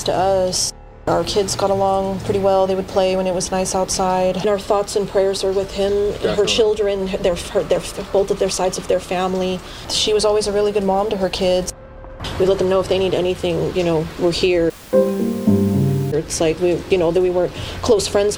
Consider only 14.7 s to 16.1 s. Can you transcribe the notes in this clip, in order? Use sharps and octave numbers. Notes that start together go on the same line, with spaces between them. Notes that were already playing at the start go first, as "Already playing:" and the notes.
G3 C5
A#3
G2
C#3